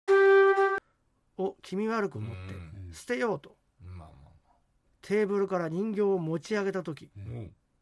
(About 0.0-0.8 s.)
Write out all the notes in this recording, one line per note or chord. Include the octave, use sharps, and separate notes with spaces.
G4
G4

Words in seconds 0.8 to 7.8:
を気味悪く思ってうん。捨てようとテーブルから人形を持ち上げた時